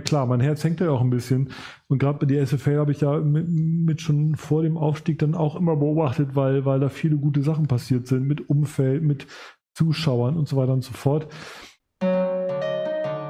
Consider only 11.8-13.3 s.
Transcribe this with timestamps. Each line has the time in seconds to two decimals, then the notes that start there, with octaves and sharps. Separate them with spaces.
12.01 F#3
12.13 C4
12.49 D3
12.62 D#5
12.85 D#4
13.04 D3